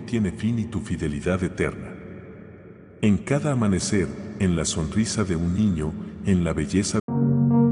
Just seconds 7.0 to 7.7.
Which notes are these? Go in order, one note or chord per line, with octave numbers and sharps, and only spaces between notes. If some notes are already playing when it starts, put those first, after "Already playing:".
F#2 C#3 F#3 A#3
G3
A#3